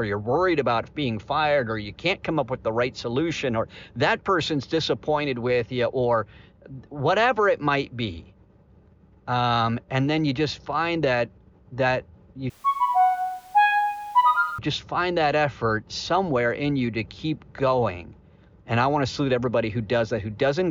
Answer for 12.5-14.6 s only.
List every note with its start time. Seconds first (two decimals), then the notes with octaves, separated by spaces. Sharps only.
12.65 C#6
12.80 B5
12.95 F#5
13.55 G#5
14.15 B5
14.25 D#6
14.36 F6